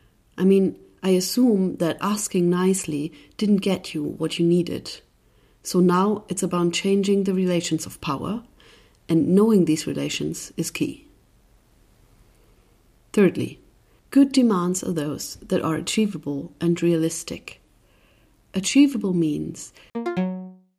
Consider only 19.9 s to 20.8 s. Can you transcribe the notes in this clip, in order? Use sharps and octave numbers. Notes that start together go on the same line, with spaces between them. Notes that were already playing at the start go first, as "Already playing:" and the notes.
A#3
F4
F#3